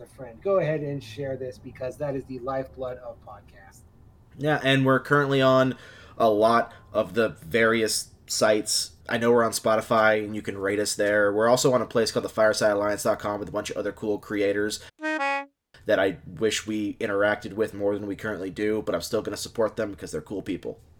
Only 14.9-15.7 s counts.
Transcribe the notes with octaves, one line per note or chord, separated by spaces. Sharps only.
D#4
C#4